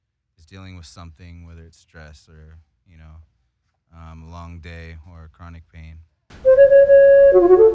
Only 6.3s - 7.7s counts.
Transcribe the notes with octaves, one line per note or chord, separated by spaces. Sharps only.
C5
C#5
C#5
C#5
F#4
F4
F#4
A4